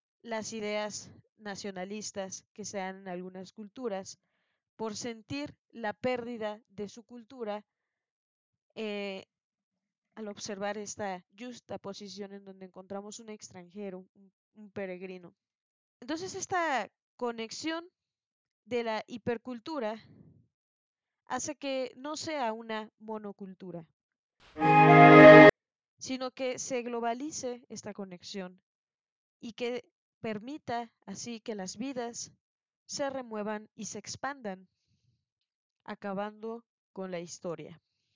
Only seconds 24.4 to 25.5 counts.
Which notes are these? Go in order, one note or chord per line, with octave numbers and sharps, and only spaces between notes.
D#3 C4 D#4 G#4 G#5
F5
F5
D#5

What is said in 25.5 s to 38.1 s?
sino que se globalice esta conexión y que permita así que las vidas se remuevan y se expandan, acabando con la historia.